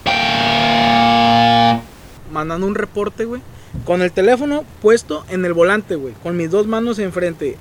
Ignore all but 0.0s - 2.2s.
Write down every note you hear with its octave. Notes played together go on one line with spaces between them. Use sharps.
A#2 G5